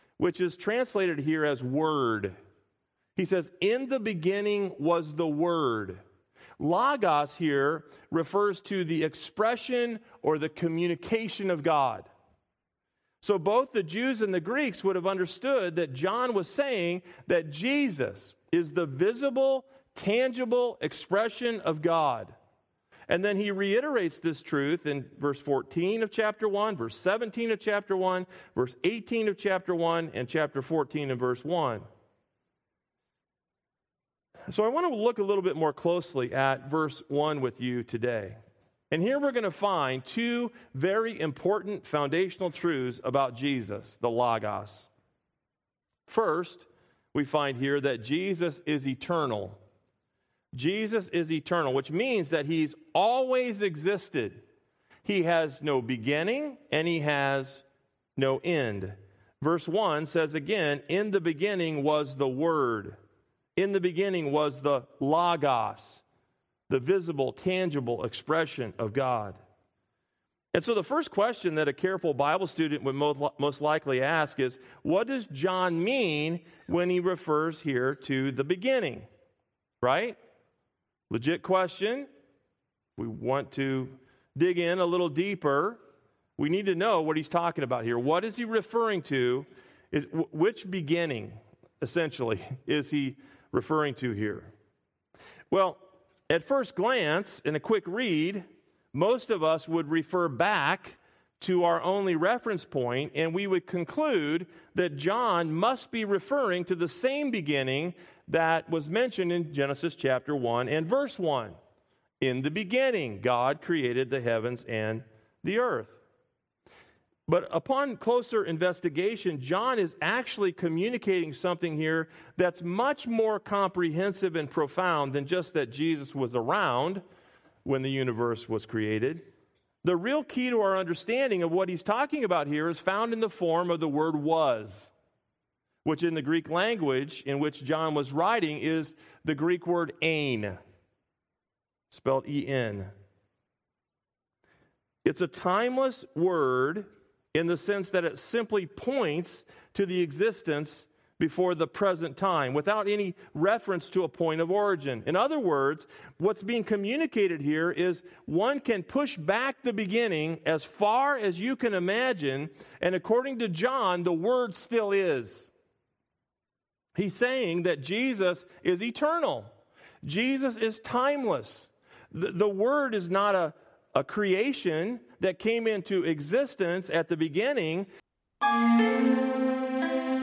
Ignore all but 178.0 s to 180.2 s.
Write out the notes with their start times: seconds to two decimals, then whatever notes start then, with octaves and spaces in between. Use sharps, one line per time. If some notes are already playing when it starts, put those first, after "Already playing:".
178.41 A#3 G#5 D6 C7
178.79 C4 A4
179.82 E4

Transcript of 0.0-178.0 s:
which is translated here as word. He says, In the beginning was the Word. Logos here refers to the expression or the communication of God. So both the Jews and the Greeks would have understood that John was saying that Jesus is the visible, tangible expression of God. And then he reiterates this truth in verse 14 of chapter 1, verse 17 of chapter 1, verse 18 of chapter 1, and chapter 14 and verse 1. So I want to look a little bit more closely at verse 1 with you today. And here we're going to find two very important foundational truths about Jesus, the Logos. First, we find here that Jesus is eternal. Jesus is eternal, which means that he's always existed. He has no beginning and he has no end. Verse 1 says again, In the beginning was the Word. In the beginning was the Logos, the visible, tangible expression of God. And so the first question that a careful Bible student would most likely ask is what does John mean when he refers here to the beginning? Right? Legit question. We want to dig in a little deeper. We need to know what he's talking about here. What is he referring to? Is which beginning essentially is he referring to here? Well, at first glance, in a quick read, most of us would refer back to our only reference point, and we would conclude that John must be referring to the same beginning that was mentioned in Genesis chapter 1 and verse 1. In the beginning, God created the heavens and the earth. But upon closer investigation, John is actually communicating something here that's much more comprehensive and profound than just that Jesus was around when the universe was created. The real key to our understanding of what he's talking about here is found in the form of the word was, which in the Greek language in which John was writing is the Greek word ein, spelled E N. It's a timeless word in the sense that it simply points to the existence before the present time without any reference to a point of origin. In other words, what's being communicated here is one can push back the beginning as far as you can imagine, and according to John, the word still is. He's saying that Jesus is eternal. Jesus is timeless. The, the word is not a, a creation that came into existence at the beginning.